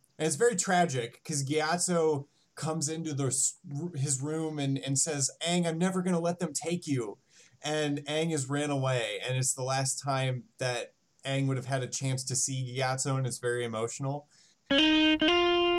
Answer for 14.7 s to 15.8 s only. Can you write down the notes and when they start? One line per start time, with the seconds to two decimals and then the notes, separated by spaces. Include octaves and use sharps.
14.71 C#4
14.78 D#4
15.22 D#4
15.28 F4